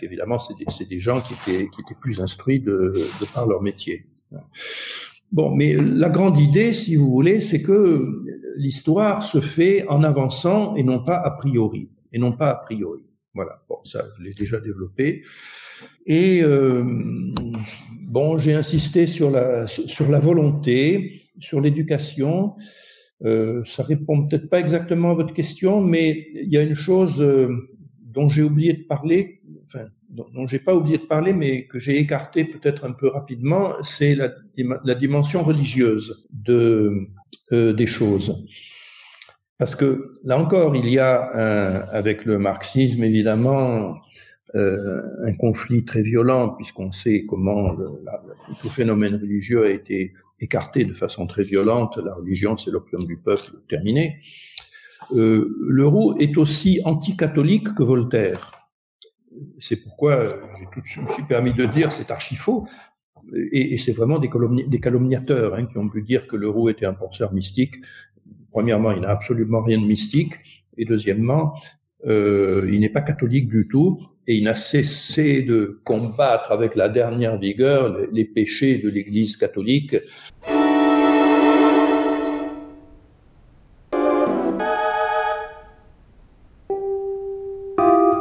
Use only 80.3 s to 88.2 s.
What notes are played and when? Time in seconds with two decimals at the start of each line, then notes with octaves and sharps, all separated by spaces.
80.44 D4 D#4 F#4 A4 B4 E5
83.93 D4 F4 F#4 G#4 C5 D5
84.27 G3 B3 C#4 E4 F#4
84.60 A4 D#5 F#5 G#5
86.70 G4
87.78 E4 F4 G4 F5 D6 D#6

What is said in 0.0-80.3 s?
qu'évidemment, c'est des, gens qui étaient, qui étaient plus instruits de, de par leur métier. Bon, mais la grande idée, si vous voulez, c'est que l'histoire se fait en avançant et non pas a priori, et non pas a priori. Voilà, bon, ça, je l'ai déjà développé. Et euh, bon, j'ai insisté sur la sur la volonté, sur l'éducation. Euh, ça répond peut-être pas exactement à votre question, mais il y a une chose euh, dont j'ai oublié de parler, dont, j'ai pas oublié de parler, mais que j'ai écarté peut-être un peu rapidement, c'est la, dimension religieuse de euh, des choses. Parce que là encore, il y a avec le marxisme évidemment euh, un conflit très violent puisqu'on sait comment le, tout phénomène religieux a été écarté de façon très violente. La religion, c'est l'opium du peuple, terminé. Euh, Leroux est aussi anticatholique que Voltaire. C'est pourquoi je me suis permis de dire c'est archi faux. Et, c'est vraiment des, calomniateurs hein, qui ont pu dire que Leroux était un penseur mystique. Premièrement, il n'a absolument rien de mystique. Et deuxièmement, euh, il n'est pas catholique du tout et il n'a cessé de combattre avec la dernière vigueur les, péchés de l'Église catholique.